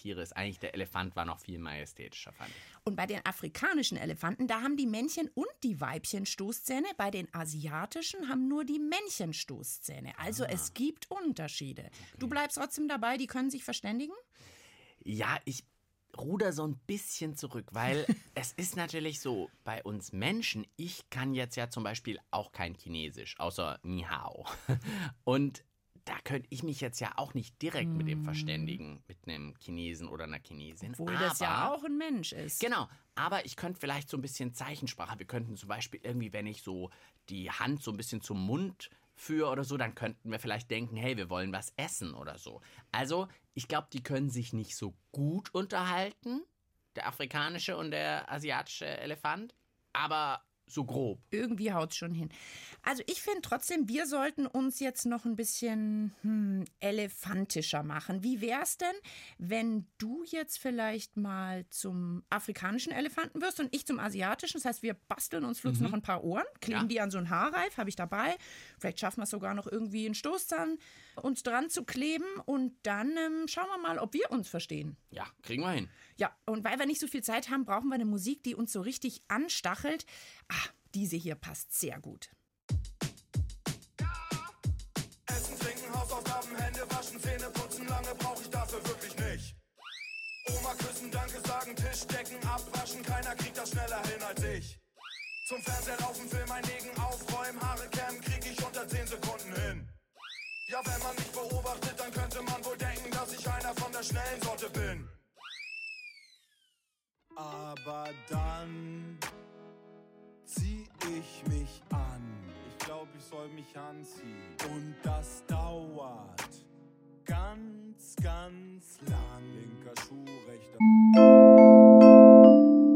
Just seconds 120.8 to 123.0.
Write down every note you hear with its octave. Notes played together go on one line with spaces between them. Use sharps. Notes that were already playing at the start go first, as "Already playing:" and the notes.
Already playing: A3
C4 E4 C5 E5
A3
C4 E4 C5 E5
D4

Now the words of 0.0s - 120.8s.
Tiere ist. Eigentlich der Elefant war noch viel majestätischer, fand ich. Und bei den afrikanischen Elefanten, da haben die Männchen und die Weibchen Stoßzähne. Bei den asiatischen haben nur die Männchen Stoßzähne. Also es gibt Unterschiede. Du bleibst trotzdem dabei, die können sich verständigen? Ja, ich ruder so ein bisschen zurück, weil es ist natürlich so, bei uns Menschen, ich kann jetzt ja zum Beispiel auch kein Chinesisch, außer Ni Hao. Und da könnte ich mich jetzt ja auch nicht direkt mit dem verständigen, mit einem Chinesen oder einer Chinesin. Obwohl das ja Aber- auch ein Mensch ist. Genau, aber ich könnte vielleicht so ein bisschen Zeichensprache. Wir könnten zum Beispiel irgendwie, wenn ich so die Hand so ein bisschen zum Mund führe oder so, dann könnten wir vielleicht denken, hey, wir wollen was essen oder so. Also, ich glaube, die können sich nicht so gut unterhalten, der afrikanische und der asiatische Elefant, aber so grob. Irgendwie haut es schon hin. Also ich finde trotzdem, wir sollten uns jetzt noch ein bisschen hm, elefantischer machen. Wie wäre es denn, wenn du jetzt vielleicht mal zum afrikanischen Elefanten wirst und ich zum asiatischen? Das heißt, wir basteln uns flugs noch ein paar Ohren, kleben Ja. die an so einen Haarreif, habe ich dabei. Vielleicht schaffen wir es sogar noch irgendwie einen Stoßzahn uns dran zu kleben und dann ähm, schauen wir mal, ob wir uns verstehen. Ja, kriegen wir hin. Ja, und weil wir nicht so viel Zeit haben, brauchen wir eine Musik, die uns so richtig anstachelt. Ah, diese hier passt sehr gut. Essen, trinken, Hausaufgaben, Hände waschen, Zähne putzen, lange brauche ich dafür wirklich nicht. Oma küssen, Danke sagen, Tisch decken, abwaschen, keiner kriegt das schneller hin als ich. Zum Fernseher laufen, Film einlegen, aufräumen, Haare kämmen, krieg ich unter 10 Sekunden hin. Ja, wenn man mich beobachtet, dann könnte man wohl denken, dass ich einer von der schnellen Sorte bin. Aber dann zieh ich mich an. Ich glaube, ich soll mich anziehen. Und das dauert ganz, ganz lang. Linker Schuh, rechter